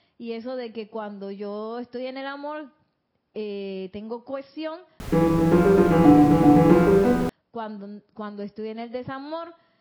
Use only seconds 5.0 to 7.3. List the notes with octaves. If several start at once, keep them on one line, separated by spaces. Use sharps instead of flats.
E3
E3
E3
F3
G3
F3
E3
D3
D3
E3
D3
E3
F3
G3
B3